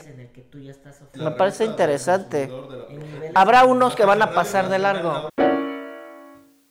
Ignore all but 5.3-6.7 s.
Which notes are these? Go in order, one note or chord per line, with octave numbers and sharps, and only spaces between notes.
C#4 E4 A#4 C#5 D5 F#5